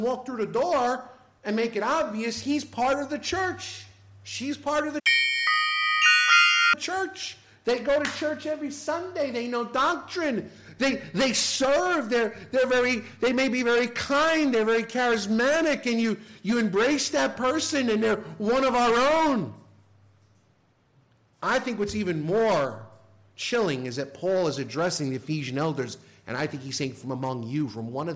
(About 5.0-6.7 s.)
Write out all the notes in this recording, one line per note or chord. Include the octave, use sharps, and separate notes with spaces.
A#6 C#7 D7 G7
D#6 B6
F#6 A#6 D#7 F7
D#6 F6 A#6 C7 D#7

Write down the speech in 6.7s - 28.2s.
church. They go to church every Sunday. They know doctrine. They, they serve. They're, they're very, they may be very kind. They're very charismatic. And you, you embrace that person and they're one of our own. I think what's even more chilling is that Paul is addressing the Ephesian elders and I think he's saying from among you, from one of